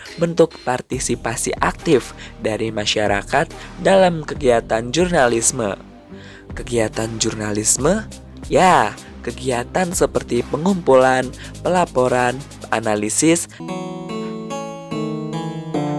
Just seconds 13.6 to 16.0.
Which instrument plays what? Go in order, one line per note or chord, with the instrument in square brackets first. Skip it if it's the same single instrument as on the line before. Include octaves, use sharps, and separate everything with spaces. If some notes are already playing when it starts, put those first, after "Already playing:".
Already playing: [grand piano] E3 [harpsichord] B3
[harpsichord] F#3
A3
C#4
[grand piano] D#3 [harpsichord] A3
[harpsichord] E3
[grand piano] D3 [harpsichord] F3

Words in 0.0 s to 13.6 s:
bentuk partisipasi aktif dari masyarakat dalam kegiatan jurnalisme. Kegiatan jurnalisme, ya, kegiatan seperti pengumpulan, pelaporan, analisis,